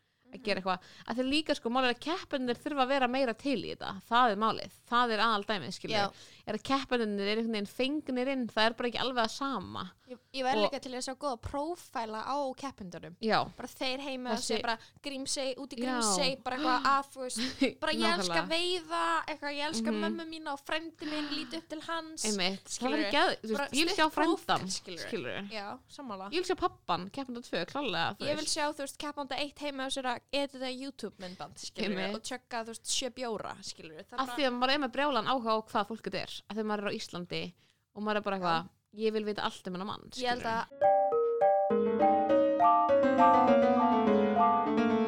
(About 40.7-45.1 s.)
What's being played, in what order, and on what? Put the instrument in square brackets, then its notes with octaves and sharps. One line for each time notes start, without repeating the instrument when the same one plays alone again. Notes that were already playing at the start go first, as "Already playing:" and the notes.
Already playing: [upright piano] C#4
[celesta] D5 G5
A#4
D5 G5
[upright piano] G#3 [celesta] A#4
[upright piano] A3
[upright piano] D#4 [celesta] D5 G5
[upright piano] D#4 [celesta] C#5
[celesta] F5 A5 D6
[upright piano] C#4 [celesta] C#5
[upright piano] C4
[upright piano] C4 [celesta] F5 A5 D6
[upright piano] B3
[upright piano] A#3 [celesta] C#5
[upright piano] B3
[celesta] F5 A5 D6
[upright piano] A3
[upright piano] G#3 [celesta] C#5
[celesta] F5 A5 D6
[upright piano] A3 [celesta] D4
[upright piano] A#3
A3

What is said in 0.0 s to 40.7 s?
að gera eitthvað. Að þeir líka, sko, málið að keppinir þurfa að vera meira til í þetta. Það er málið. Það er aðal dæmið, skilur. Er að keppinir er einhvern veginn fengnir inn, það er bara ekki alveg að sama. Ég, ég Og- líka til að sjá góða prófæla á keppindunum bara þeir heima Þessi- þessi... bara grímsei, út í Já. grímsei bara eitthvað að, þú veist bara ég elska veiða, eitthvað ég elska Mhm. mömmu mína og frendi minn líti upp til hans Einmitt. Veist, ég vil sjá frendan, skilur. já, sammála Ég vil sjá pappan, keppinda tvö, klálega, edita YouTube myndband, skilur og tjögga, þú veist, sjö bjóra, skilur það Af því að maður er með brjálan áhuga á hvað fólk þetta er. Af því að maður er á Íslandi og maður er bara eitthvað, ég vil vita allt um hennar mann, ég held að